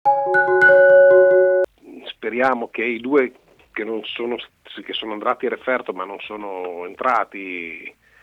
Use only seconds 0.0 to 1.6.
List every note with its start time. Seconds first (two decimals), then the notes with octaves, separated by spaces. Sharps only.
0.05 C#5 G#5
0.26 F#4
0.34 F#6
0.48 F#4
0.62 F#6
0.69 C#5
0.90 C#5
1.11 F#4
1.31 F#4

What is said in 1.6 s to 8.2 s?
speriamo che i due che, sono, che sono andati a referto ma non sono entrati